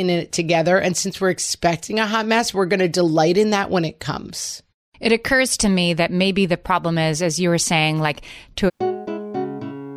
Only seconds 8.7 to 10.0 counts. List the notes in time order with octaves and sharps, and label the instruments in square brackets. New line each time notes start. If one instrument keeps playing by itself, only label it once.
[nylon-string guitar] G#3 F#4
G#3 E4
C#3 F#4
C#3 E4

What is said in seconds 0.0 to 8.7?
in it together. And since we're expecting a hot mess, we're going to delight in that when it comes. It occurs to me that maybe the problem is, as you were saying, like to